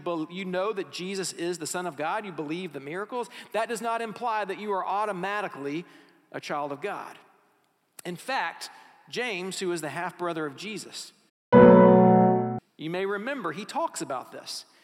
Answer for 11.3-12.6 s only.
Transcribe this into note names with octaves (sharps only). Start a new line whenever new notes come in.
B2 F#3 A3 B4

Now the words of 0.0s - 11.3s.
be, you know that Jesus is the Son of God, you believe the miracles, that does not imply that you are automatically a child of God. In fact, James, who is the half brother of Jesus,